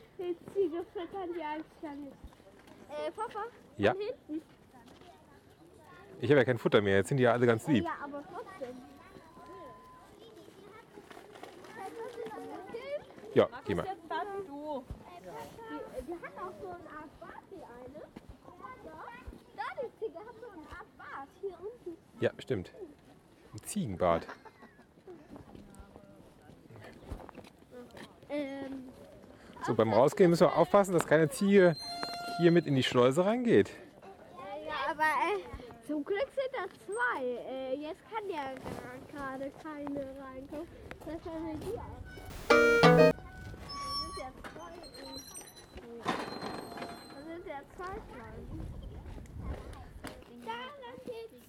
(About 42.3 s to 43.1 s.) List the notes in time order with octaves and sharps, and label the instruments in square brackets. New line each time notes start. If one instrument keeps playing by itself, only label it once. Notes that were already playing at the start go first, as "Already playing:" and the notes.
[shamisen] B3 D#4 D5 [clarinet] A#4
[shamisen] D3 B3 F#5 [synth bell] E3 B4
[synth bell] C4 A#4 [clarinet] D#5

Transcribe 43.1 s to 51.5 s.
ja zwei. Äh, da sind ja zwei Schlangen. Da, dann geht's zu den Affen.